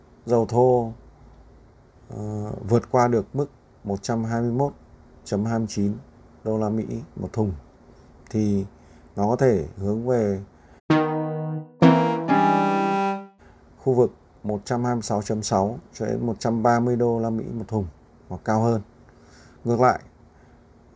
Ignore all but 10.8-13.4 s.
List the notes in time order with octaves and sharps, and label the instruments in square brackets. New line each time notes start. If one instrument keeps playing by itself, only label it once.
[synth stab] D#3 [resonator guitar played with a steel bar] B3
[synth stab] E3 [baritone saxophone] A#3 [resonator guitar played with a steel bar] C4 C#4
[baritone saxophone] G3 [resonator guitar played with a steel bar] G#3 C#4 D4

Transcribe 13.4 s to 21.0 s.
khu vực 126.6 cho đến 130 đô la Mỹ một thùng hoặc cao hơn. Ngược lại,